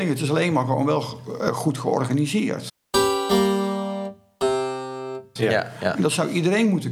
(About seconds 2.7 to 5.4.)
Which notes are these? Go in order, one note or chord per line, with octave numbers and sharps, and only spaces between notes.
C#4 G4 B4
G3 A#3
C3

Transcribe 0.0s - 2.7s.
ding. Het is alleen maar gewoon wel eh, goed georganiseerd.